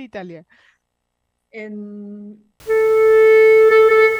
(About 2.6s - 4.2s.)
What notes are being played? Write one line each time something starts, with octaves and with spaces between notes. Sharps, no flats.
A4
A4
A4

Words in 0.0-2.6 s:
de Italia? en